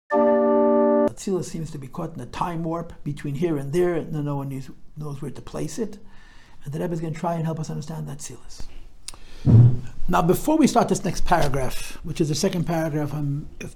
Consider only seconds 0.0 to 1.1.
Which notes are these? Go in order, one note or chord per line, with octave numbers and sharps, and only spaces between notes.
A#3 D4 G4 D5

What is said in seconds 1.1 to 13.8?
Atzilus seems to be caught in a time warp between here and there, and no one knows where to place it. And the Rebbe is going to try and help us understand that Atzilus. Now, before we start this next paragraph, which is the second paragraph of